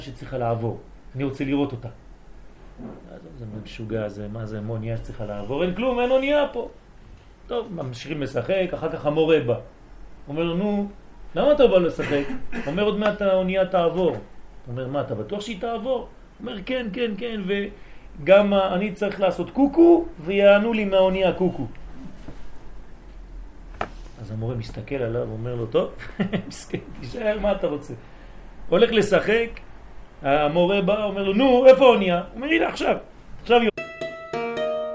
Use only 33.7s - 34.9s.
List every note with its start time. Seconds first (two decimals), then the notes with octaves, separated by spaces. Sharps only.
33.78 E5
34.01 E5
34.33 A#3
34.57 D#5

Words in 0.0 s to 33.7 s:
שצריכה לעבור, אני רוצה לראות אותה. זה משוגע, זה, מה זה אונייה שצריכה לעבור? אין כלום, אין אונייה פה. טוב, ממשיכים לשחק, אחר כך המורה בא. אומר לו, נו, למה אתה בא לשחק? אומר, עוד מעט האונייה תעבור. אומר, מה, אתה בטוח שהיא תעבור? אומר, כן, כן, כן, וגם אני צריך לעשות קוקו, ויענו לי מהאונייה קוקו. אז המורה מסתכל עליו, אומר לו, טוב, מסכן, תישאר, מה אתה רוצה? הולך לשחק, המורה בא, אומר לו, נו, איפה האונייה? הוא אומר, הנה עכשיו, עכשיו היא